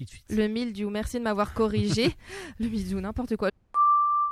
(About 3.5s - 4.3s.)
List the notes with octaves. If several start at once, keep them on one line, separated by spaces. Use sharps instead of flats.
D6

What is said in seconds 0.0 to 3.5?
de suite. Le mildiou merci de m'avoir corrigé. Le mildiou n'importe quoi.